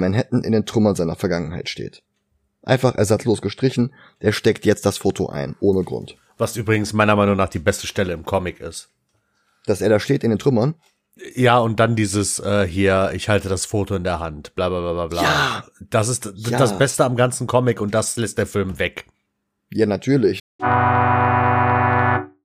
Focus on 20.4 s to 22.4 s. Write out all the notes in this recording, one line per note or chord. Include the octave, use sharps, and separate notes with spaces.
G2 B2 B3